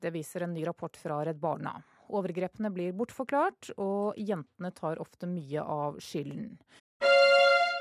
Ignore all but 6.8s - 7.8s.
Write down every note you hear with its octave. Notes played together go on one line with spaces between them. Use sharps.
C#5 F5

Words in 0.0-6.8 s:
Det viser en ny rapport fra Redd Barna. Overgrepene blir bortforklart, og jentene tar ofte mye av skylden.